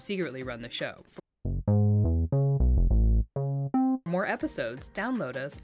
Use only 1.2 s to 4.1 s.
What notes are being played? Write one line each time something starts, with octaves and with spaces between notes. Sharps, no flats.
F#1
G#2
E2
C#3
B1
F1
A1
C#3
C4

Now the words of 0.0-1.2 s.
secretly run the show. For